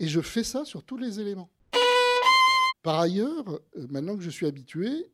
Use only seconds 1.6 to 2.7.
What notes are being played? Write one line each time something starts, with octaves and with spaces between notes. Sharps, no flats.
B4
C6